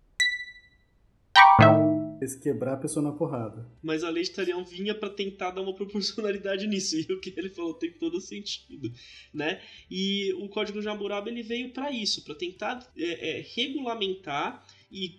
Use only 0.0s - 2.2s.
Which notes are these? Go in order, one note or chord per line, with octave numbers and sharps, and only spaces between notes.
B6
G5 A#5 B5 C#6 D6
A2 D#3 E5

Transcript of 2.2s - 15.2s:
quebrar a pessoa na porrada. Mas a lei de Talião vinha para tentar dar uma proporcionalidade nisso, e o que ele falou tem todo sentido, né? E o Código de Hammurabi ele veio para isso, para tentar é, é, regulamentar e